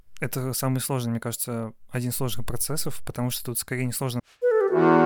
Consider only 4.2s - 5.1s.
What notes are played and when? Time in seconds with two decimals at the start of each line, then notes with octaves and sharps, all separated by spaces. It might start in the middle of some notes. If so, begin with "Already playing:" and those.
4.42 B4
4.51 A4
4.61 G4
4.70 E2 F#4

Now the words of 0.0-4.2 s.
это самый сложный, мне кажется, один из сложных процессов, потому что тут скорее не сложно